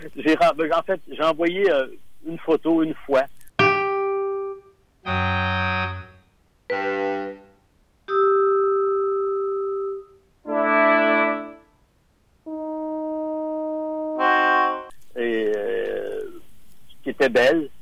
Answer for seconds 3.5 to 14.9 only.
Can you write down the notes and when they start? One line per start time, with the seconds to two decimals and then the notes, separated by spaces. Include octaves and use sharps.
3.59 G4
5.06 F#2 F#3 G5 D#6
6.70 G2 B4
8.08 G4 D#6 E6
10.47 A3 D4 E4
12.48 D#4
14.18 C4 F#4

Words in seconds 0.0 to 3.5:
j'ai en fait j'ai envoyé euh, une photo une fois